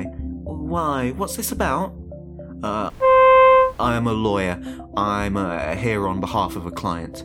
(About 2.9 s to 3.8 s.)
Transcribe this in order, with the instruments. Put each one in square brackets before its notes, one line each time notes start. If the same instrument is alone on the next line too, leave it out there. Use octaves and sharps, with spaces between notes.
[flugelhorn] C5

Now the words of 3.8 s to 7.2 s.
I am a lawyer. I'm uh, here on behalf of a client.